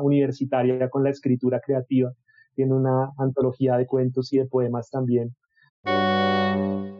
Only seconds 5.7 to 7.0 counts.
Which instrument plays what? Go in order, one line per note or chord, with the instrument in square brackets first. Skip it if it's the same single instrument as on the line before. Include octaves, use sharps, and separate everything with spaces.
[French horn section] G2 [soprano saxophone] F#4 [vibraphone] C#5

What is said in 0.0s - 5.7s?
universitaria con la escritura creativa. Tiene una antología de cuentos y de poemas también